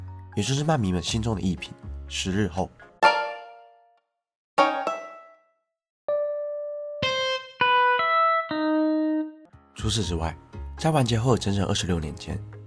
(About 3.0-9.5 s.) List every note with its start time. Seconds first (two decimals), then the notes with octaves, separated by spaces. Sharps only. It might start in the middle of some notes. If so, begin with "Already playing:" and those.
3.03 A#4 D5 F5 A5
4.58 C#4 D#4 C#5 G5
4.87 E5
6.08 D5
7.03 C5
7.61 B4
7.99 E5
8.51 D#4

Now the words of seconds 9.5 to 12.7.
除此之外，在完结后的整整二十六年间，